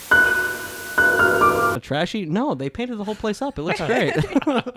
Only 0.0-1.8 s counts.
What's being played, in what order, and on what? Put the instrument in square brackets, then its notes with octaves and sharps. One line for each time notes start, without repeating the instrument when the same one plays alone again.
[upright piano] F#6
F#6
F6
D6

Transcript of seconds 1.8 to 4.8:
of trashy. No, they painted the whole place up. It looks great.